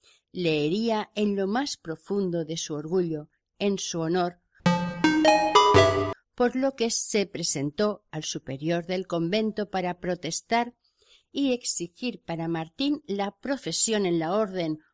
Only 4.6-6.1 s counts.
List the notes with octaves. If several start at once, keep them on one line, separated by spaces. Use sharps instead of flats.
F3
D#4
D#5 G#5
G#4 B5 D6
G2 G4 E5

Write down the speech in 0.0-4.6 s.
Le hería en lo más profundo de su orgullo, en su honor,